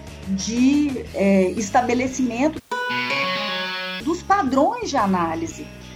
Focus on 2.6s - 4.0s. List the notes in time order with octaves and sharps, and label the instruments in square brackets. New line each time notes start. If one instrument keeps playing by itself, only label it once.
[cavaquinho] B4
[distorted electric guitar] B2
[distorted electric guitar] C#3 [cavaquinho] C#5
[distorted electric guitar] F#3
G#3
F#3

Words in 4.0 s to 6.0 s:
dos padrões de análise